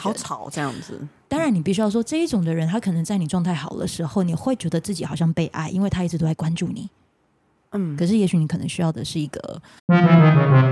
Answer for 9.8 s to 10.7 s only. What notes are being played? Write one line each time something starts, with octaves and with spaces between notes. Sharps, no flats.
F3
E3
D#3
C#3
C3